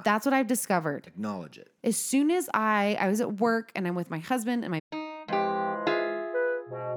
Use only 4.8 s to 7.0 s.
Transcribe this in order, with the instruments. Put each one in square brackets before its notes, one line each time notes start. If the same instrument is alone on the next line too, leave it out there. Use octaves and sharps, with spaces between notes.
[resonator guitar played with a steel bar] D#4
[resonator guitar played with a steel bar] F2 G4 [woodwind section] E3 F3 G#3
[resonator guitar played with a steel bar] F4 G#4 E5
[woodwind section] B4
G#2 B2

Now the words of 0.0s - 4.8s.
That's what I've discovered. Acknowledge it. as soon as I I was at work and I'm with my husband and my